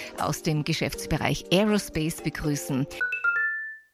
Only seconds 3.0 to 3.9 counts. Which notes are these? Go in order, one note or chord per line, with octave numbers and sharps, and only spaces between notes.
F#6
E7
F6
A6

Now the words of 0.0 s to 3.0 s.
aus dem Geschäftsbereich Aerospace begrüßen.